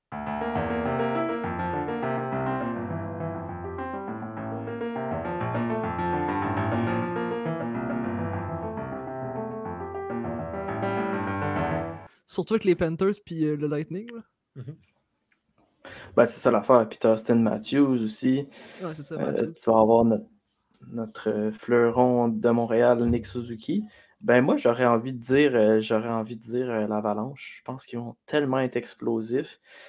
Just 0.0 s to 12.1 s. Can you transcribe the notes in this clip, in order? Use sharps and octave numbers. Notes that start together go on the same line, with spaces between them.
D2
D2
A#3
E2
A#3
C3
A#3
E4
A#3
F2
F3
D3
A#3
C3
C3
C2
C4
A#2
G1
E3
G1
E3
F2
F2
G4
C4
G3
A2
A2
A1
A#3
A#3
A#3
C3
E2
F3
A#1
A#2
A3
F2
F3
D3
G2
A1
A1
A#2
F3
F3
A#3
A#3
E3
A#2
C2
A#2
G1
E3
F2
E3
A3
C2
C3
C3
E1
A3
A3
F2
G4
G4
A#2
E2
E2
G3
A1
G3
A2
G2
G2
D3
E2
E3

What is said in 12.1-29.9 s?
Surtout avec les Panthers puis euh, le Lightning. Là. ben, c'est ça l'affaire. Puis t'as Austin Matthews aussi. Ouais, c'est ça, Euh, Matthews. tu vas avoir notre, notre euh, fleuron de Montréal, Nick Suzuki. Ben moi, j'aurais envie de dire, euh, j'aurais envie de dire euh, l'Avalanche. Je pense qu'ils vont tellement être explosifs.